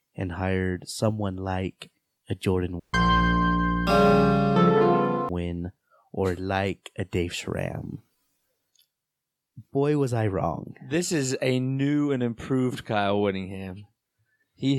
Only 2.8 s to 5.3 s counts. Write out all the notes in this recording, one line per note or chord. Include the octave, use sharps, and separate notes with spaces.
A#1 C6 G6
C#3 G3
F3 A4
B3 F4